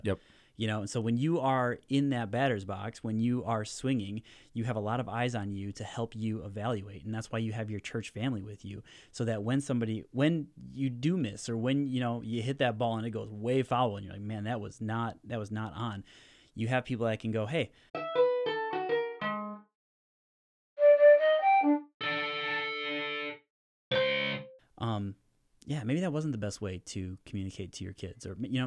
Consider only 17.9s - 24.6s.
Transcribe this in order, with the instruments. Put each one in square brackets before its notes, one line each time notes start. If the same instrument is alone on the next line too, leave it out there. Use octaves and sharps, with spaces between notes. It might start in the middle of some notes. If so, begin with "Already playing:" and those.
[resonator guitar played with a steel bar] E5
B4
A4
F#4
A#4
G#3
[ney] D5
D5
D#5
G5
D4
[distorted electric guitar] A4 D5
[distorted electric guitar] C#2 C6 [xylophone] C5 G6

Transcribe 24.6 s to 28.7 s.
um, yeah, maybe that wasn't the best way to communicate to your kids, or you know,